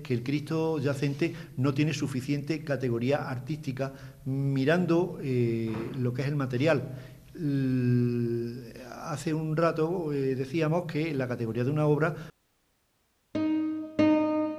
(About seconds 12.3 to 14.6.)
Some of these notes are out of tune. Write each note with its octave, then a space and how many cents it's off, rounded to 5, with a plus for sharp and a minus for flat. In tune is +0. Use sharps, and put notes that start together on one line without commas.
D#4 +5
D#4 -20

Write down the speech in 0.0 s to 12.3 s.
que el Cristo yacente no tiene suficiente categoría artística mirando eh, lo que es el material. hace un rato eh, decíamos que la categoría de una obra